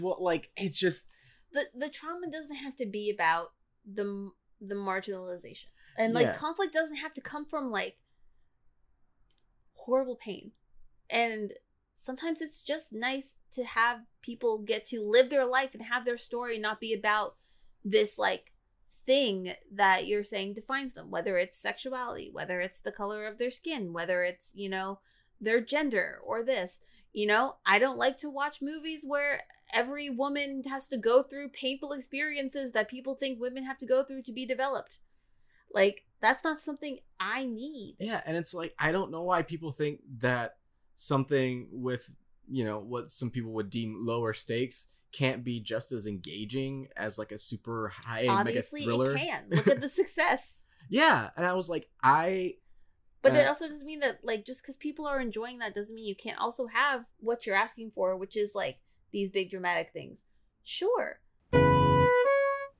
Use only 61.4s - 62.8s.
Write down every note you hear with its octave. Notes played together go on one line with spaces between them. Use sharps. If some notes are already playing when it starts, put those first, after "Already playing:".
F#1 E2 C#3 B4
C#5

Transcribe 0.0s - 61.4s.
well like it's just the the trauma doesn't have to be about the the marginalization and like Yeah. conflict doesn't have to come from like horrible pain and sometimes it's just nice to have people get to live their life and have their story not be about this like thing that you're saying defines them, whether it's sexuality, whether it's the color of their skin, whether it's, you know, their gender or this. You know, I don't like to watch movies where every woman has to go through painful experiences that people think women have to go through to be developed. Like, that's not something I need. Yeah, and it's like I don't know why people think that something with you know what some people would deem lower stakes can't be just as engaging as like a super high Obviously, mega thriller. it can. Look at the success. Yeah, and I was like, I But it Uh, also doesn't mean that, like, just because people are enjoying that doesn't mean you can't also have what you're asking for, which is like these big dramatic things. Sure.